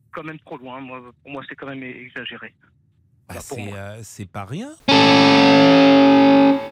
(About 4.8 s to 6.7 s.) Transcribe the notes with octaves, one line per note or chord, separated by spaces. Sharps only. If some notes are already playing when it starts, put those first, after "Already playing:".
C#4 A4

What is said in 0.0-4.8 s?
quand même trop loin. Moi, pour moi, c'est quand même exagéré. Bah, c'est euh, c'est pas rien,